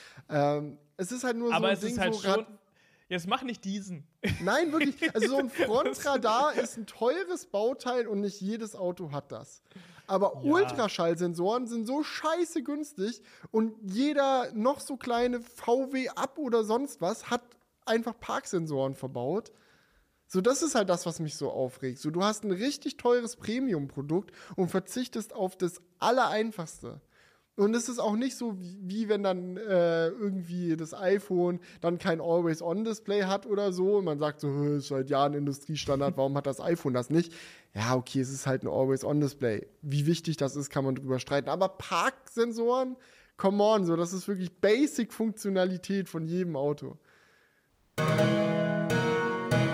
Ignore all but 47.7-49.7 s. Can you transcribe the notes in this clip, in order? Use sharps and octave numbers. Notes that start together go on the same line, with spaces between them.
D#3 F#3
E3 G#3
E3 G#3
F#3 A#3
E3 G#3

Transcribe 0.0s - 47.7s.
Ähm, es ist halt nur aber so ein Ding, halt wo. Rad Jetzt mach nicht diesen. Nein, wirklich. Also so ein Frontradar ist ein teures Bauteil und nicht jedes Auto hat das. Aber Ja. Ultraschallsensoren sind so scheiße günstig und jeder noch so kleine VW ab oder sonst was hat einfach Parksensoren verbaut. So, das ist halt das, was mich so aufregt. So, du hast ein richtig teures Premium-Produkt und verzichtest auf das Allereinfachste. Und es ist auch nicht so, wie, wenn dann äh, irgendwie das iPhone dann kein Always-On-Display hat oder so. Und man sagt so, "Hä, ist seit Jahren Industriestandard, warum hat das iPhone das nicht? Ja, okay, es ist halt ein Always-On-Display. Wie wichtig das ist, kann man drüber streiten. Aber Parksensoren, come on, so, das ist wirklich Basic-Funktionalität von jedem Auto.